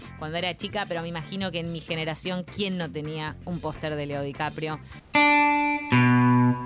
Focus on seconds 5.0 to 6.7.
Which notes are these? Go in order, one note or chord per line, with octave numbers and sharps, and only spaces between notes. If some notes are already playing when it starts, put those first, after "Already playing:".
D4
B2